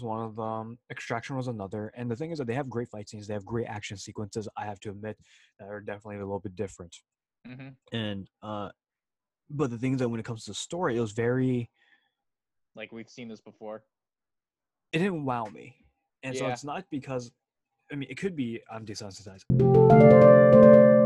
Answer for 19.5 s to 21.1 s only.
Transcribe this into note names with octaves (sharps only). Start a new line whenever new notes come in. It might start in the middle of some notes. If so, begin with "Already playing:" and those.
Already playing: C3 F3 A3
G4
A4
D3 F3 A3 F5
D5
C5
D5
D3 A3 C5
D5
D5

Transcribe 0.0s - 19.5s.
one of them. Extraction was another. And the thing is that they have great fight scenes. They have great action sequences. I have to admit that are definitely a little bit different. hmm And uh, but the thing is that when it comes to the story, it was very. Like we've seen this before. It didn't wow me, and so it's not because. I mean, it could be I'm desensitized.